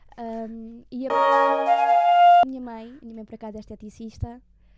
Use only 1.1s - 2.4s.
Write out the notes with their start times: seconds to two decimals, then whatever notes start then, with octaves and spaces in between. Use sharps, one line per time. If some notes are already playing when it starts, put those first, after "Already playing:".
Already playing: C#4 A#4 D#5
1.32 G#5
1.66 F5
1.77 G#5
1.87 F5